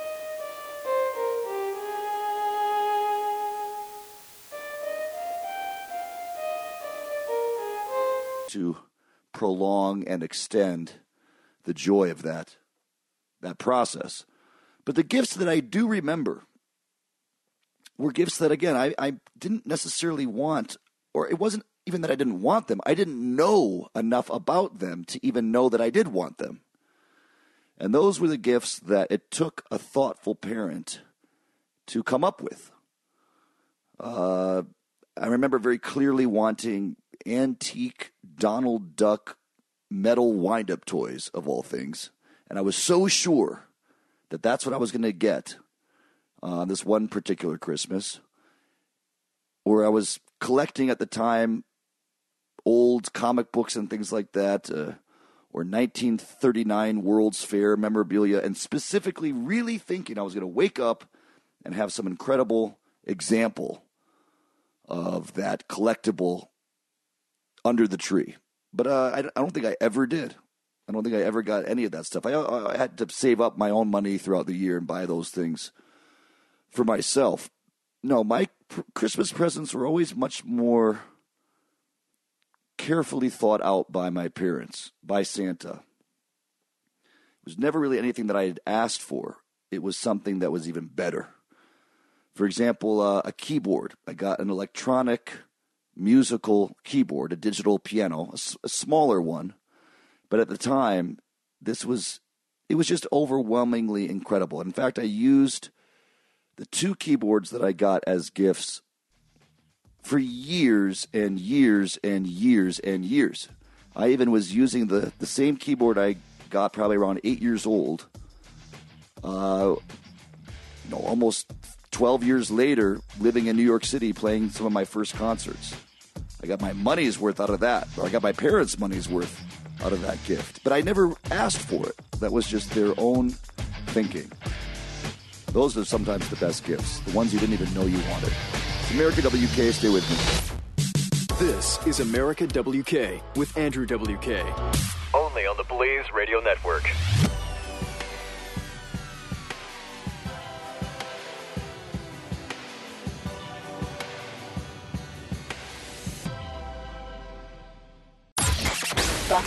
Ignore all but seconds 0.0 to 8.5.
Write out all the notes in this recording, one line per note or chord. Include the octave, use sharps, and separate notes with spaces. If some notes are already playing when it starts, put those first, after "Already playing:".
Already playing: D#5
D5
C5
A#4
G4
G#4
D5
D#5
F5
G5
F5
D#5
D5
A#4
G#4
C5